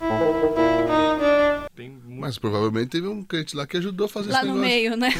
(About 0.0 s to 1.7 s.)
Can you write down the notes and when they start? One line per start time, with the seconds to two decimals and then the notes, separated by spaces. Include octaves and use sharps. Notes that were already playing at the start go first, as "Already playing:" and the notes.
Already playing: E4
0.09 A2
0.20 E3
0.25 D#3
0.42 D#3
0.57 A#2 E4
0.89 D#4
1.20 D4